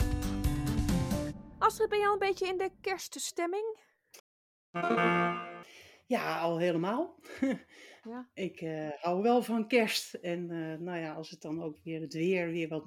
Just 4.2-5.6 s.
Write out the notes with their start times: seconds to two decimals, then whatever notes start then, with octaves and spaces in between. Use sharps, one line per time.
4.75 F3
4.83 F4
4.90 A#3
4.97 F3